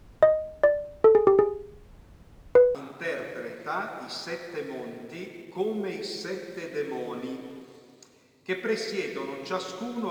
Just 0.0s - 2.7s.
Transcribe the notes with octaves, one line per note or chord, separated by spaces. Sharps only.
D#5
D5
A4
G#4
G4
G#4
B4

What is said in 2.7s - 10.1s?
interpreta i sette monti come i sette demoni che presiedono ciascuno